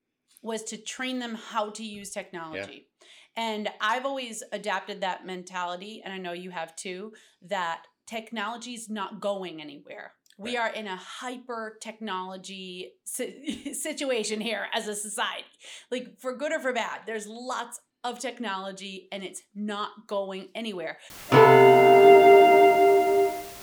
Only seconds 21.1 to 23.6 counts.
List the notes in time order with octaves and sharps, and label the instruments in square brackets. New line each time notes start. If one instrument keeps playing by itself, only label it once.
[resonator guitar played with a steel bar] C3 B3 A4 [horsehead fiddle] D#4 F5 [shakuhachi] G4